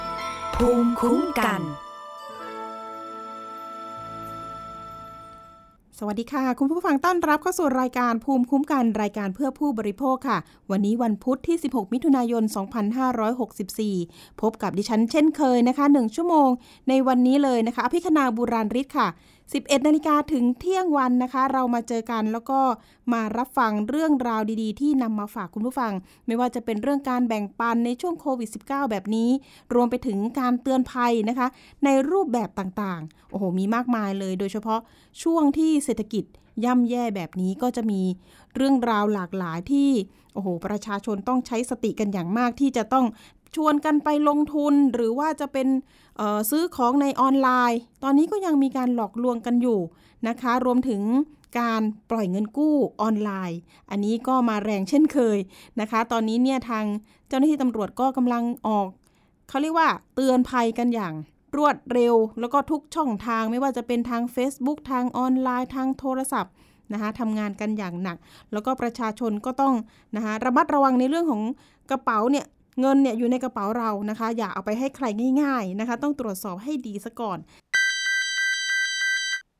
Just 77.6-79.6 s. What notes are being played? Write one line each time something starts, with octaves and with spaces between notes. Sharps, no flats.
G6 B6